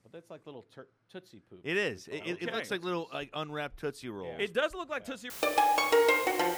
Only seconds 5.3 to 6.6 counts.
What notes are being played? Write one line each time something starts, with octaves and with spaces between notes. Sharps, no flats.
D5
G#5
C#6
A#4
C5
F#4
F3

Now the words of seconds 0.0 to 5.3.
But that's like little tur- tootsie poop. It is. It, it, it looks like little like unwrapped tootsie rolls, It does look like Tootsie